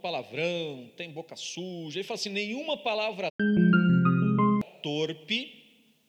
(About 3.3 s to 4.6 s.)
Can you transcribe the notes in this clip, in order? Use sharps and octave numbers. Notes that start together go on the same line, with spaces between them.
G#3 G6
F3
F3 F6
C3
C3 D#6
G#3
G#3 C6